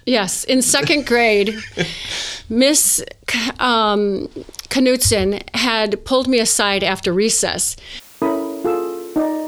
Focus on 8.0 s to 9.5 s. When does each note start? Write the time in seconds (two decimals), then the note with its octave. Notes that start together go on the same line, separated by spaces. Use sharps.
8.22 C#4 E4 A4 A#4 B5 D#6
8.65 F4 G#4 A4 E6
9.16 D#4 D5